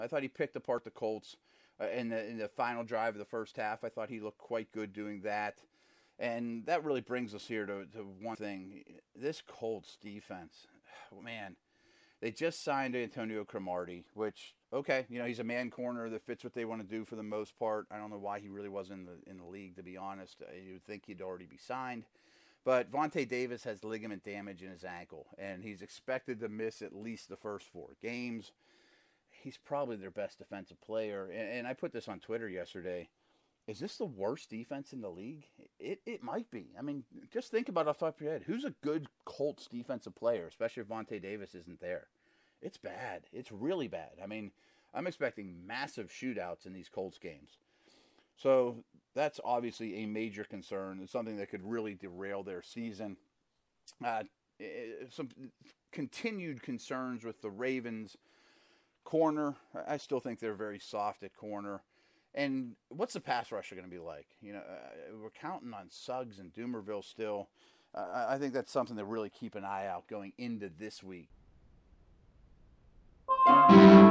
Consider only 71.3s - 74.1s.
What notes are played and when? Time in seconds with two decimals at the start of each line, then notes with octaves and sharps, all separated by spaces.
73.30 C5
73.47 C#4 F5
73.70 F#2 G3 E4
73.91 A3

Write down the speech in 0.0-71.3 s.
I thought he picked apart the Colts uh, in the in the final drive of the first half. I thought he looked quite good doing that. And that really brings us here to, to one thing. This Colts defense, man, they just signed Antonio Cromartie, which okay, you know he's a man corner that fits what they want to do for the most part. I don't know why he really wasn't in the in the league to be honest. Uh, you would think he'd already be signed, but Vontae Davis has ligament damage in his ankle, and he's expected to miss at least the first four games. He's probably their best defensive player, and, and I put this on Twitter yesterday. Is this the worst defense in the league? It it might be. I mean, just think about off the top of your head. Who's a good Colts defensive player, especially if Vontae Davis isn't there? It's bad. It's really bad. I mean, I'm expecting massive shootouts in these Colts games. So that's obviously a major concern. It's something that could really derail their season. Uh, some continued concerns with the Ravens corner. I still think they're very soft at corner. And what's the pass rusher going to be like? You know, uh, we're counting on Suggs and Dumervil still. Uh, I think that's something to really keep an eye out going into this week.